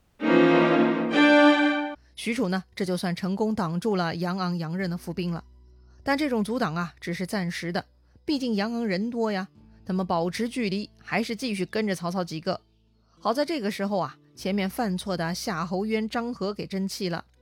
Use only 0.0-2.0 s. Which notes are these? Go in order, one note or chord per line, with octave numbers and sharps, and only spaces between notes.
E3 F3 A#3 C#4 D#4
D4 G5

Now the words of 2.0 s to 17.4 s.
许褚呢，这就算成功挡住了杨昂、杨任的伏兵了。但这种阻挡啊，只是暂时的，毕竟杨昂人多呀。他们保持距离，还是继续跟着曹操几个。好在这个时候啊，前面犯错的夏侯渊、张合给争气了，